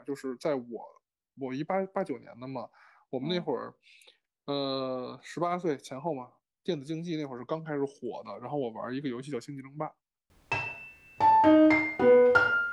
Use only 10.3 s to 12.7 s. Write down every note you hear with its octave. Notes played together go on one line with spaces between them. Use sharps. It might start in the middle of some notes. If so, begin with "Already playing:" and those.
E7
A5
D#4
C7
B3
F6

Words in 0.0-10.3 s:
就是在我我一八八九年的嘛，我们那会儿，呃，十八岁前后嘛，电子竞技那会儿是刚开始火的，然后我玩一个游戏叫《星际争霸》，